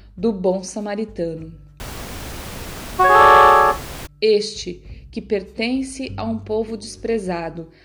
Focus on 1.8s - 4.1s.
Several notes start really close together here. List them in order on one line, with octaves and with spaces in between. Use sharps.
F#4 C#5 G#4 A4 D5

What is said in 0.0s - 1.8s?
do bom samaritano.